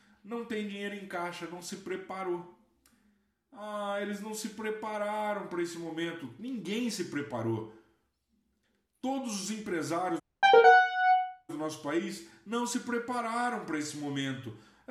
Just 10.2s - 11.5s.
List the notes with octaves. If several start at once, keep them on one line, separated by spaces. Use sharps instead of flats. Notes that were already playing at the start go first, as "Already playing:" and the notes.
G5
A#4
F#5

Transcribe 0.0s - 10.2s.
não tem dinheiro em caixa, não se preparou. Ah, eles não se prepararam para esse momento. Ninguém se preparou. Todos os empresários